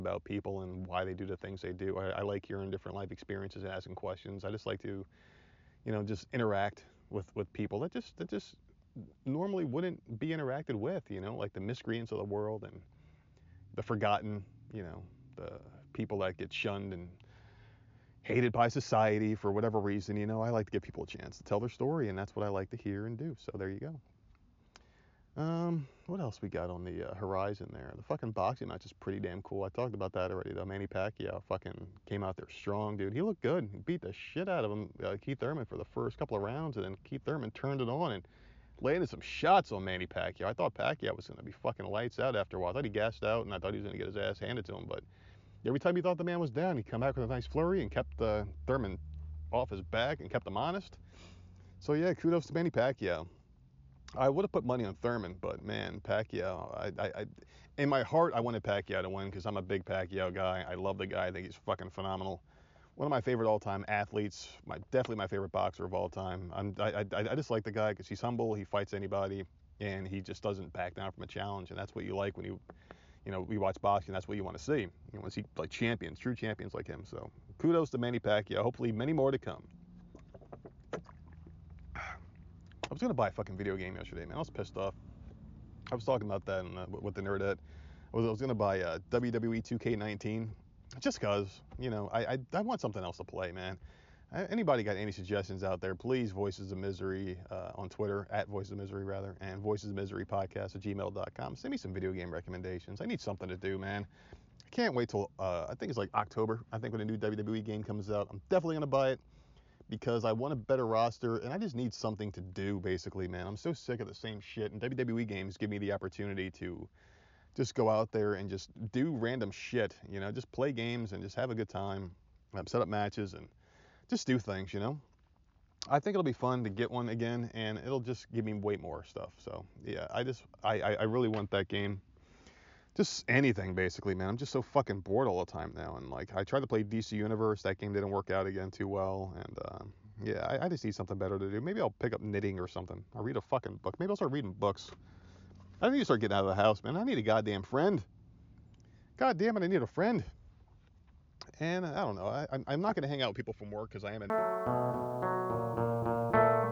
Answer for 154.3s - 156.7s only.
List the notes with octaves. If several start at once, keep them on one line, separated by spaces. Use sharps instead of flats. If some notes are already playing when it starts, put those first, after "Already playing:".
Already playing: A3
F#3
B2
B2
F#3
A#2
A#2
A#2
A#2 A3